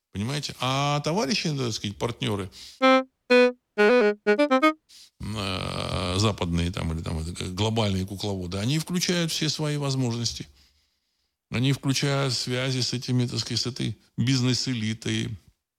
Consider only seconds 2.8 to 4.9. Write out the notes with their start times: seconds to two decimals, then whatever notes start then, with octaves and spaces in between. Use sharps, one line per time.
2.83 C4
3.31 B3
3.79 G#3
3.90 B3
4.02 G#3
4.27 G#3
4.39 D4
4.51 C4
4.63 D#4